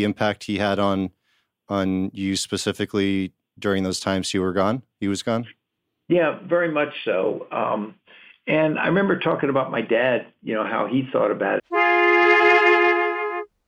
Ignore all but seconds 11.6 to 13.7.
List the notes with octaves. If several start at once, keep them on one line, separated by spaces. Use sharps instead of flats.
F4 G#4